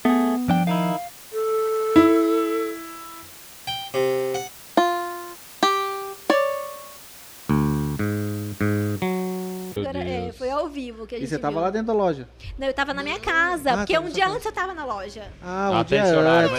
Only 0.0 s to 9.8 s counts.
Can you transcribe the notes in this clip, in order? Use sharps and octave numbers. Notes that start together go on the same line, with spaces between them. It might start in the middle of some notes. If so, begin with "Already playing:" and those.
A3 B3 G#4
G2 F3 D4 G5
D#3 D#4 E4 F5
A4
E4
G5
C3
F#5
F4
G4
C#5 D5
D2
G#2
G#2
F#3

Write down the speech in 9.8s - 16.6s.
Agora é, foi ao vivo que a E gente você tava viu. lá dentro da loja? Não, eu tava na minha casa. Ah, porque tava um dia antes eu tava na loja. Ah, um Até dia antes.